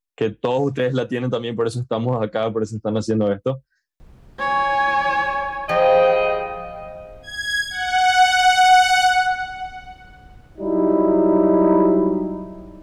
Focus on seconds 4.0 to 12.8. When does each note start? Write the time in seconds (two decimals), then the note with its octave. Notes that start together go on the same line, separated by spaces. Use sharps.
4.39 C#5 G#5
5.69 F3 G3 G#4 D#5 G5
7.22 G#6
7.70 F#5
10.59 F#3 G3 D#4 E4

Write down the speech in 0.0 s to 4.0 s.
que todos ustedes la tienen también, por eso estamos acá, por eso están haciendo esto.